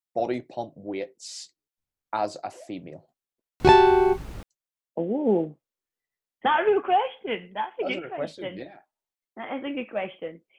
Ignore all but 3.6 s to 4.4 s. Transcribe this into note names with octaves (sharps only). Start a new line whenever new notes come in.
F#4 G4 G#5 A5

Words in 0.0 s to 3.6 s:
body pump weights as a female?